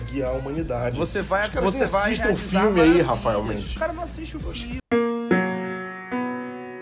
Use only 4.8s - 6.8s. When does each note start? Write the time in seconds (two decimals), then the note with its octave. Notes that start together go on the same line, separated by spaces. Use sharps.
4.92 A#3
5.31 F#3
6.12 B3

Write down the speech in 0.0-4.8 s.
guiar a humanidade. Você vai, Os caras você assistem o filme aí. Rafael Mendes. O cara não assiste o filme.